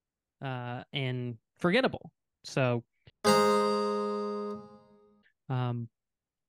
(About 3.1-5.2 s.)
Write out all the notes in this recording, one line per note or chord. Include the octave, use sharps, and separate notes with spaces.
G#3 C5 A#5